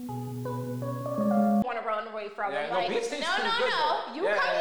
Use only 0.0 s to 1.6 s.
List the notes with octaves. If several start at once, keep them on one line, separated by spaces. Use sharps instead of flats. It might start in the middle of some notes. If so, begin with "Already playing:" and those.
Already playing: B3
B2 G#4
B2
B2 B4
B2
C#3 C#5
C#3
D5
C#5
G#3 D5
F5
G#3